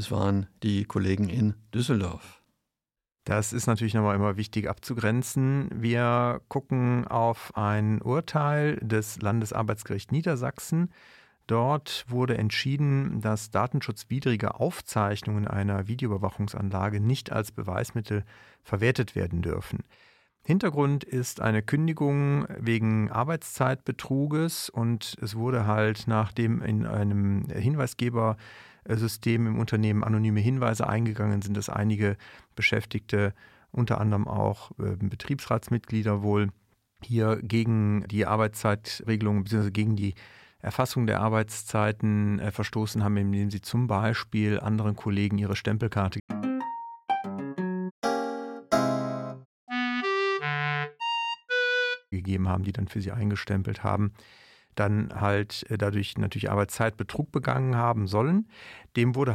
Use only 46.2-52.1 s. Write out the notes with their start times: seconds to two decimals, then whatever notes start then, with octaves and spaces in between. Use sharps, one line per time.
46.30 G#2
46.43 C4
46.60 A#5
47.10 G5
47.24 G2
47.38 C#3
47.58 F#3
48.03 A#3 C#4 G4
48.72 C3 G#3 D#4 E4 F5
49.69 B3
50.02 G4
50.40 D3
51.00 A#5
51.50 B4